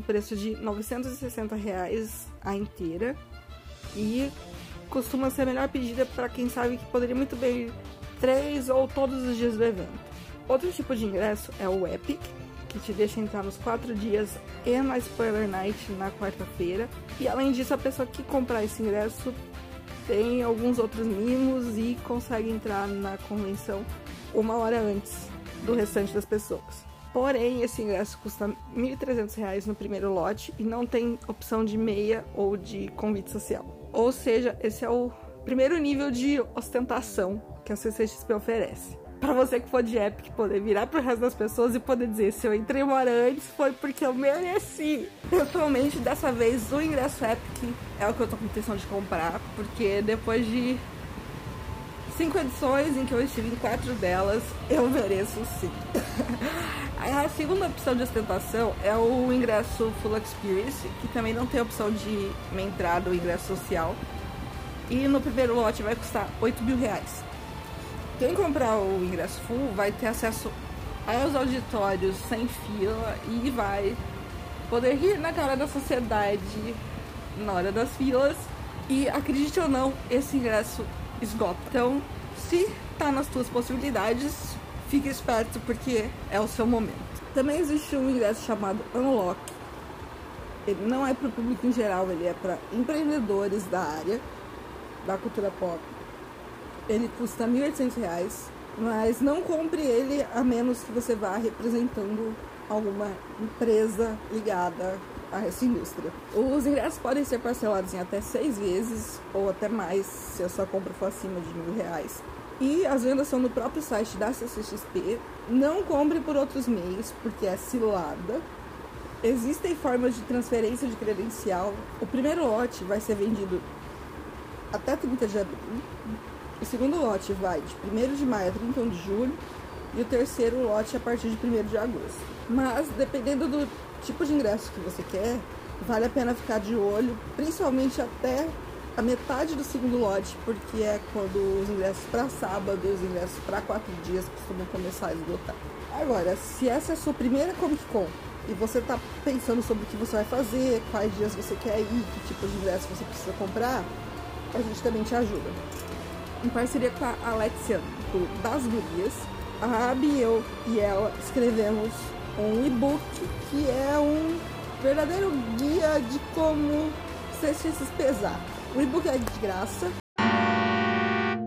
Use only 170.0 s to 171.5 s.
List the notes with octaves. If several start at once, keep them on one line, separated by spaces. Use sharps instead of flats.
G2 A#2 A3 F#4 G4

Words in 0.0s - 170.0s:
preço de 960 reais a inteira e costuma ser a melhor pedida para quem sabe que poderia muito bem ir três ou todos os dias do evento. Outro tipo de ingresso é o Epic, que te deixa entrar nos quatro dias e na Spoiler Night na quarta-feira. E além disso, a pessoa que comprar esse ingresso tem alguns outros mimos e consegue entrar na convenção uma hora antes do restante das pessoas. Porém, esse ingresso custa R$ 1.300 no primeiro lote e não tem opção de meia ou de convite social. Ou seja, esse é o primeiro nível de ostentação que a CCXP oferece para você que for de Epic poder virar pro resto das pessoas e poder dizer se eu entrei uma hora antes foi porque eu mereci. Pessoalmente, dessa vez o ingresso Epic é o que eu tô com intenção de comprar, porque depois de cinco edições em que eu estive em quatro delas, eu mereço sim. A segunda opção de ostentação é o ingresso Full Experience, que também não tem opção de entrada ou ingresso social. E no primeiro lote vai custar 8 mil reais. Quem comprar o ingresso full vai ter acesso aos auditórios sem fila e vai poder rir na cara da sociedade na hora das filas. E acredite ou não, esse ingresso esgota. Então, se tá nas tuas possibilidades, fique esperto porque é o seu momento. Também existe um ingresso chamado Unlock. Ele não é para o público em geral, ele é para empreendedores da área da cultura pop ele custa R$ 1.800, mas não compre ele a menos que você vá representando alguma empresa ligada a essa indústria. Os ingressos podem ser parcelados em até seis vezes ou até mais se a sua compra for acima de mil reais. E as vendas são no próprio site da CCXP. Não compre por outros meios, porque é cilada. Existem formas de transferência de credencial. O primeiro lote vai ser vendido até 30 de abril. O segundo lote vai de 1 de maio a 31 de julho e o terceiro lote a partir de 1 de agosto. Mas dependendo do tipo de ingresso que você quer, vale a pena ficar de olho, principalmente até a metade do segundo lote, porque é quando os ingressos para sábado e os ingressos para quatro dias costumam começar a esgotar. Agora, se essa é a sua primeira Comic Con e você está pensando sobre o que você vai fazer, quais dias você quer ir, que tipo de ingresso você precisa comprar, a gente também te ajuda em parceria com a Alexia do Das Gurias, a Abi e eu e ela escrevemos um e-book que é um verdadeiro guia de como CXS pesar. O e-book é de graça